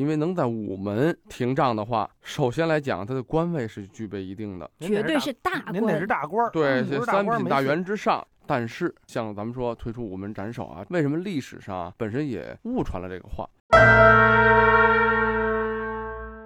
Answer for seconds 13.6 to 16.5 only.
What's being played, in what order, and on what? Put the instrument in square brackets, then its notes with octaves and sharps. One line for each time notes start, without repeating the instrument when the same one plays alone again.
[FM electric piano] A#1 G6 [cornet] A3 [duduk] A#4 [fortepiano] E5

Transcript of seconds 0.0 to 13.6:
因为能在午门廷杖的话，首先来讲，他的官位是具备一定的，绝对是大您得是官。大官，对，不这三品大员之上。但是像咱们说推出午门斩首啊，为什么历史上啊本身也误传了这个话？